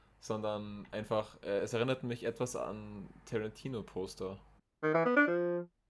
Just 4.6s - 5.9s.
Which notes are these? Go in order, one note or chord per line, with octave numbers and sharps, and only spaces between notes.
D#3
E3
B3
D4
F3